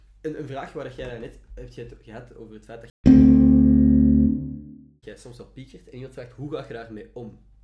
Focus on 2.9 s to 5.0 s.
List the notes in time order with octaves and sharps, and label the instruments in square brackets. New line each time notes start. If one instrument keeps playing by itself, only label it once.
[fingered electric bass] D2 C4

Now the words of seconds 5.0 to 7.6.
jij soms wel piekert. En iemand vraagt, hoe ga je daarmee om?